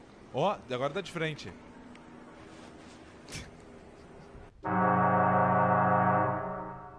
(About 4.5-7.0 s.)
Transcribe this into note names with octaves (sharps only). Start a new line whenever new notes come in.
G#2 C3 F#3